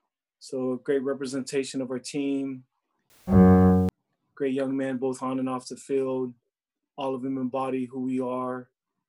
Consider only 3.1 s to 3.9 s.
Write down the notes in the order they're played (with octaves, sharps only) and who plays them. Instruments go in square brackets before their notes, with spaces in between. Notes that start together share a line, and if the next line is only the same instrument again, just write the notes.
[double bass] F#2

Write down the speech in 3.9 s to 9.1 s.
great young men both on and off the field. All of them embody who we are